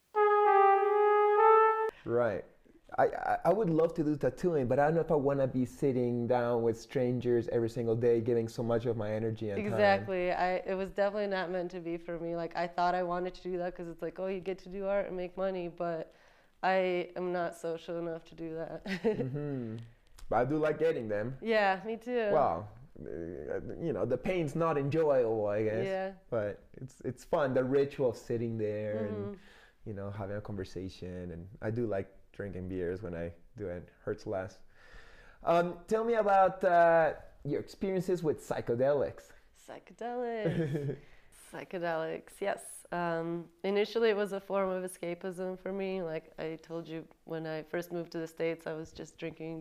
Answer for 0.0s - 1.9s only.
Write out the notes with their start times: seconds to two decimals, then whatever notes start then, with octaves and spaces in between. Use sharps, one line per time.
0.16 G#4
0.46 G4
0.76 G#4
1.38 A4